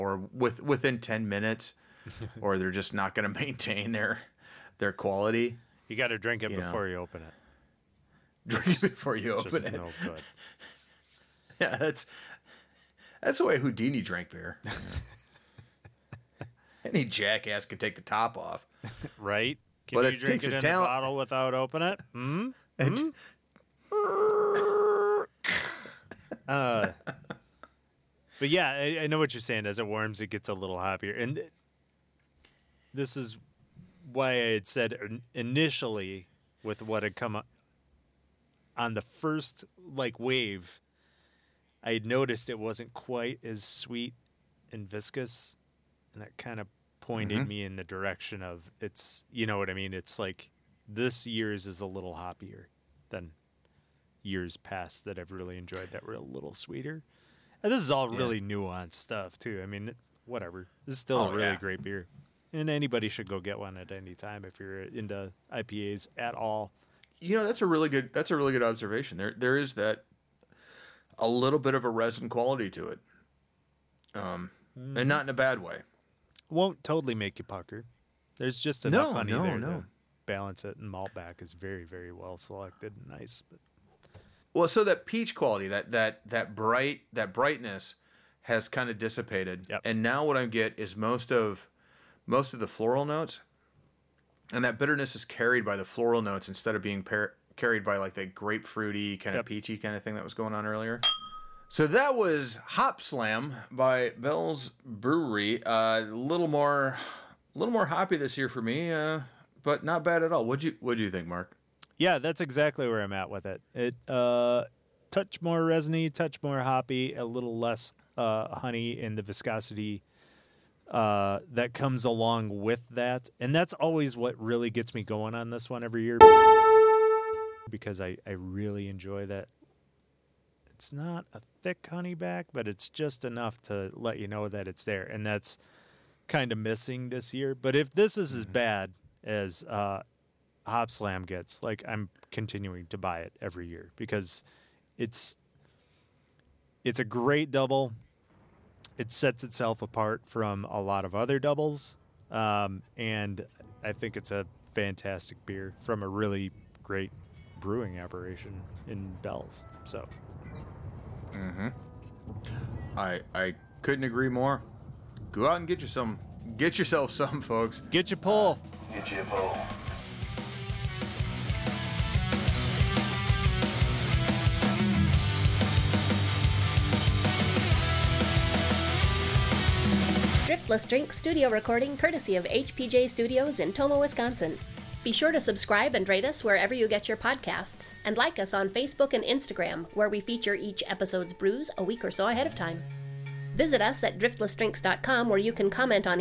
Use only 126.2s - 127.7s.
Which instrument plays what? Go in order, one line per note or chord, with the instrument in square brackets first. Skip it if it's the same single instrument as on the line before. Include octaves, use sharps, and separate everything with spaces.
[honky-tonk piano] A4